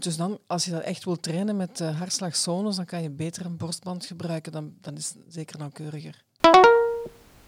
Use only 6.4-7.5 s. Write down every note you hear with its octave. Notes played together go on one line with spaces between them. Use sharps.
E4
F#4
A#4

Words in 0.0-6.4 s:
Dus dan, als je dat echt wilt trainen met uh, hartslagzones, dan kan je beter een borstband gebruiken. Dan, dan is het zeker nauwkeuriger.